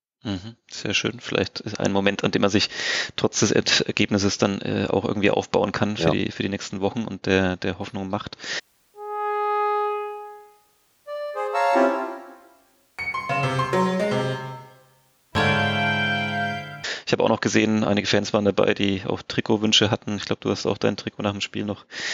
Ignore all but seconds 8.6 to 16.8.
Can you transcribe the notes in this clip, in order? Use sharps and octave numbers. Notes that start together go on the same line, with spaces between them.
G#4
D5
G#4 C5
C#5 F5 A5 A#5 C#6 E6
C4 C#4 E4 F4 G4
C#7
C6
C#3
C3
C6
F#3
G#3
C3
G#2 D3 E4 C#5 F5 G5 A5 G6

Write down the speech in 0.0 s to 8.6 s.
Mhm, sehr schön. Vielleicht ist ein Moment, an dem man sich trotz des Ergebnisses dann äh, auch irgendwie aufbauen kann für, ja. die, für die nächsten Wochen und der, der Hoffnung macht.